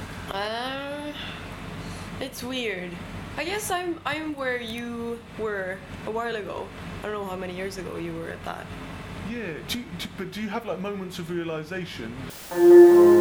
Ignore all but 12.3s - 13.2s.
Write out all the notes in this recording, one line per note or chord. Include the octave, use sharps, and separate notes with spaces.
F3
F3
G#2